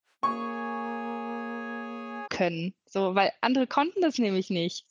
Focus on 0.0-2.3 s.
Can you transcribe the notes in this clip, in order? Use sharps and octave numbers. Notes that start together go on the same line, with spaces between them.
A#3 G#4 C#5 G#5 C#6